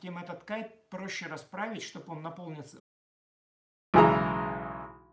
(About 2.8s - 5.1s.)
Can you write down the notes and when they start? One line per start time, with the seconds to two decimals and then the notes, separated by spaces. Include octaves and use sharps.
3.94 B1 C#3 E3 G#3 A#5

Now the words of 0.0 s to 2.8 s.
тем этот кайт проще расправить, чтобы он наполнился,